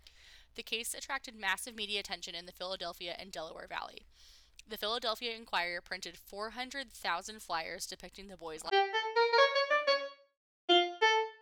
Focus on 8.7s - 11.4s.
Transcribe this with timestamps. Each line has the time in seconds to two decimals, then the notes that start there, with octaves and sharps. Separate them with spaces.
8.72 G4
8.94 A4
9.16 A#4
9.33 A#4
9.38 C#5
9.55 C#5
9.71 D5
9.88 C#5
10.69 F4
11.02 A4